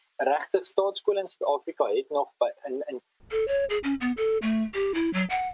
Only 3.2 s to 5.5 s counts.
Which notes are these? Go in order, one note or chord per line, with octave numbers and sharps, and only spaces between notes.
A4
C#5
G#4
C#4
B3
A4
A3
G4
E4
F#3
F#5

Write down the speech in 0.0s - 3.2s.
regtig staatskole in Suid-Afrika het nog by in in